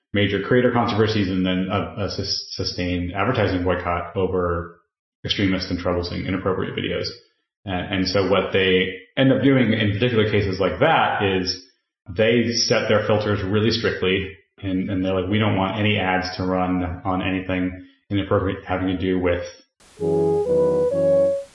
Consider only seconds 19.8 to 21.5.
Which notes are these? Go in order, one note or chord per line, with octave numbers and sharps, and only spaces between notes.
F#2 E3 G#4
E2 D#3 F#3 B4
F#2 E3 C#5